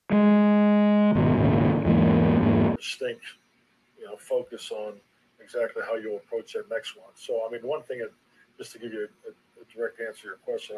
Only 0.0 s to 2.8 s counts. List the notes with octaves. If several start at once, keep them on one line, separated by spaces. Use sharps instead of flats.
G#3
G#1 B2
G#1 D#2 A#2 C#3
E2 G#2 E3 A#3
E2 G#2 A#3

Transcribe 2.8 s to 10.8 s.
distinct, you know, focus on exactly how you'll approach that next one. So, I mean, one thing, just to give you a, a direct answer to your question,